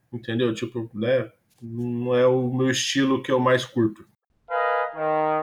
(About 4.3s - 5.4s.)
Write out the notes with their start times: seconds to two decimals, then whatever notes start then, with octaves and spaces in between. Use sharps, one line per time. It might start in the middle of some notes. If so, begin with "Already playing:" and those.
4.50 A#4 B4 D#5 F5 G#5
4.96 D#3